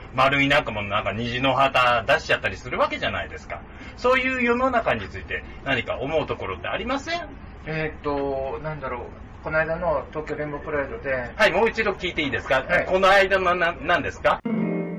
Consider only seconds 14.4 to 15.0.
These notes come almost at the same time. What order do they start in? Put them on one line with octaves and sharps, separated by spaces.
A#3 A3 F3 G3 D#4